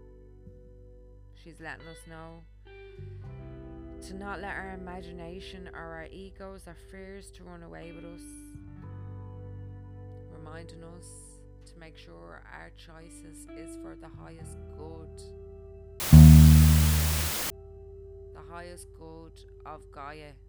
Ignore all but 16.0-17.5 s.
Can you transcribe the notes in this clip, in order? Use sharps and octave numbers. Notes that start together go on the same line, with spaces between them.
D#2